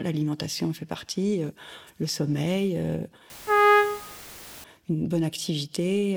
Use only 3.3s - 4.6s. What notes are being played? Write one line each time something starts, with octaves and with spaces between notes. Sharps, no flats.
G#4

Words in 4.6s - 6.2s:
une bonne activité.